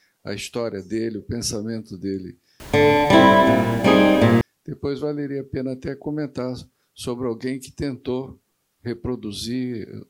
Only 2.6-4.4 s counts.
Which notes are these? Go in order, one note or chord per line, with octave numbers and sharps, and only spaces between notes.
D3
G3 C4 E4
A#2
G3 C4 D#4 G#4
A#2